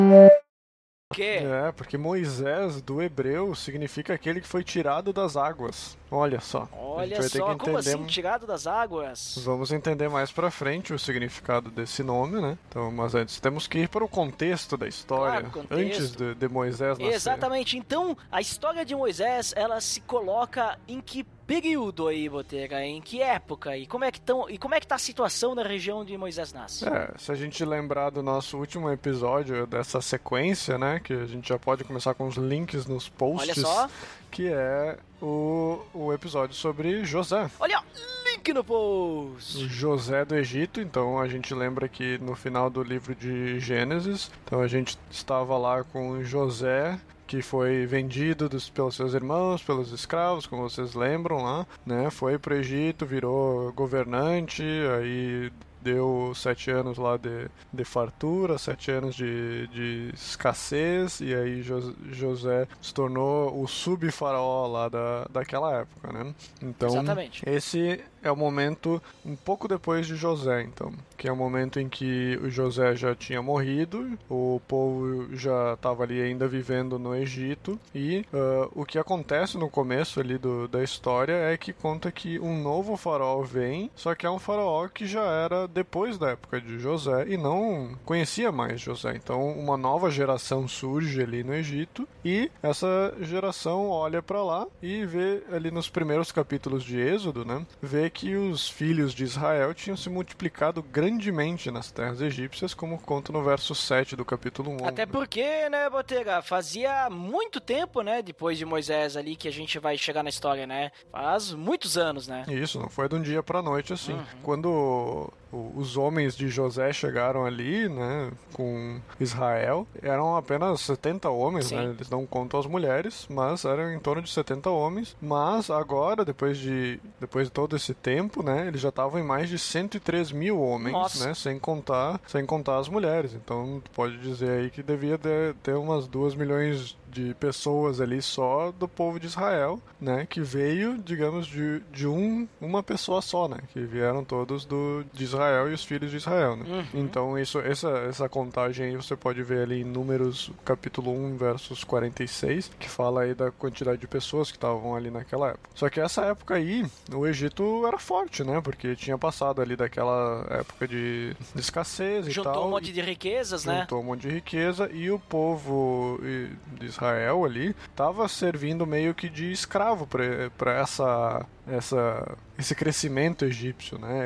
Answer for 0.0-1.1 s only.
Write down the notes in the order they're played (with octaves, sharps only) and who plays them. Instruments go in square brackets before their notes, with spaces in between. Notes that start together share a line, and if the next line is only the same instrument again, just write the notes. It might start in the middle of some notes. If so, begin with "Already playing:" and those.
Already playing: [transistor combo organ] G3
[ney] D5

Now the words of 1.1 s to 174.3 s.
quê? É, porque Moisés, do hebreu, significa aquele que foi tirado das águas. Olha só. Olha só, como entender assim, tirado das águas? Vamos entender mais pra frente o significado desse nome, né? Então, mas antes temos que ir para o contexto da história, Claro, contexto. antes de, de Moisés nascer. Exatamente. Então, a história de Moisés, ela se coloca em que período aí, Botega? Em que época? E como é que tão, e como é que tá a situação da região onde Moisés nasce? É, se a gente lembrar do nosso último episódio dessa sequência, né, que a gente já pode começar com os links nos posts, Olha só. que é o, o episódio sobre José. Olha, link no post. José do Egito, então a gente lembra que no final do livro de Gênesis, então a gente estava lá com José que foi vendido dos- pelos seus irmãos, pelos escravos, como vocês lembram lá, né? Foi pro Egito, virou governante, aí deu sete anos lá de, de fartura, sete anos de, de escassez, e aí Jos- José se tornou o sub-faraó lá da, daquela época, né? Então, Exatamente. esse é o momento um pouco depois de José, então, que é o momento em que o José já tinha morrido, o povo já estava ali ainda vivendo no Egito e ah, o que acontece no começo ali do, da história é que conta que um novo faraó vem, só que é um faraó que já era depois da época de José e não conhecia mais José. Então, uma nova geração surge ali no Egito e essa geração olha para lá e vê ali nos primeiros capítulos de Êxodo, né? Vê que os filhos de Israel tinham se multiplicado grandemente nas terras egípcias, como conta no verso 7 do capítulo 1. Até porque, né, Botega, fazia muito tempo, né, depois de Moisés ali que a gente vai chegar na história, né? Faz muitos anos, né? Isso, não foi de um dia pra noite assim. Uhum. Quando os homens de José chegaram ali, né, com Israel, eram apenas 70 homens, Sim. né? Eles não contam as mulheres, mas eram em torno de 70 homens. Mas agora, depois de depois de todo esse tempo, né, eles já estavam em mais de 103 mil homens, Nossa. né, sem contar sem contar as mulheres. Então, pode dizer aí que devia ter, ter umas 2 milhões de pessoas ali só do povo de Israel, né? Que veio, digamos, de, de um, uma pessoa só, né? Que vieram todos do, de Israel e os filhos de Israel, né? Então isso, essa, essa contagem aí você pode ver ali em Números capítulo 1, versos 46, que fala aí da quantidade de pessoas que estavam ali naquela época. Só que essa época aí, o Egito era forte, né? Porque tinha passado ali daquela época de, de escassez e Juntou tal. um monte de riquezas, né? Juntou um monte de riqueza e o povo de Israel ali estava servindo meio que de escravo para essa essa esse crescimento egípcio, né?